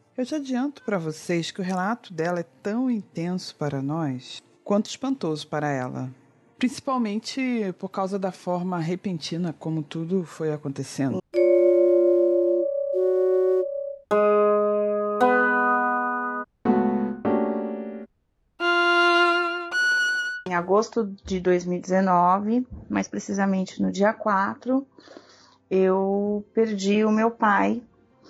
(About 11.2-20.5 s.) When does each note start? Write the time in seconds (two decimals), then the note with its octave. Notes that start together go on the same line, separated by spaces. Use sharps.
11.34 F4 C#5 D5
12.94 F#4
14.11 G#3
15.21 B3
16.65 C#2 A3 B3 F#4
17.25 A3 A#3 C#4 D4 F#4 G4
18.61 F4 F6
19.73 F#6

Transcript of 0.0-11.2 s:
Eu já adianto para vocês que o relato dela é tão intenso para nós quanto espantoso para ela, Principalmente por causa da forma repentina como tudo foi acontecendo.